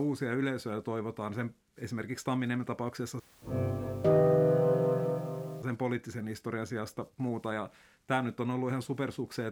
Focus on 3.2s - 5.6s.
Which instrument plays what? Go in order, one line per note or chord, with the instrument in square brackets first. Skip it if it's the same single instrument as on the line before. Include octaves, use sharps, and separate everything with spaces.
[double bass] G1 C3
[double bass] C3 F3 [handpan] D#3 G4 D#5 [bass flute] B4